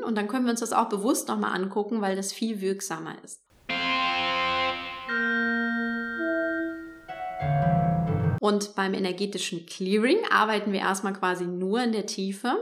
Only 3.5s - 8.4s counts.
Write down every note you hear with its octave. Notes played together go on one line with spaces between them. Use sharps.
C4 F4
A#3 F6 G6 A#6
E4
C#5 E5 F#5
A1 E2 D3 C#5 F5 C#7
F1 E3 G3 E6 D7
E1 G2 C#3 A4
A#2 D#3